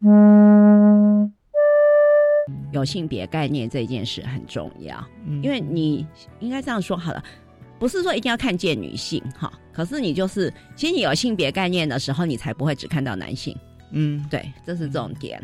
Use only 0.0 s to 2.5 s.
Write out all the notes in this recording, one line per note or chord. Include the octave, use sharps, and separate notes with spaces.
G#3
D5